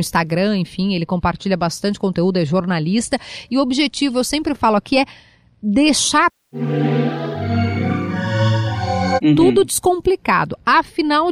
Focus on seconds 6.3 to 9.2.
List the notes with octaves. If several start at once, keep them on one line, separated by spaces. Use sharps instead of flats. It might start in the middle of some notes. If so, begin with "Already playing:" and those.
D3 A#3 B3 G4
E4 G#4
G2 A#3 F5 C#7
G2 C3 F3 F#5 D6
A2 C#5 A#5 F#6 G#6 A6
F#2 C5 F#5 G5 C#7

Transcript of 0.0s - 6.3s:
Instagram, enfim, ele compartilha bastante conteúdo, é jornalista. E o objetivo, eu sempre falo aqui, é deixar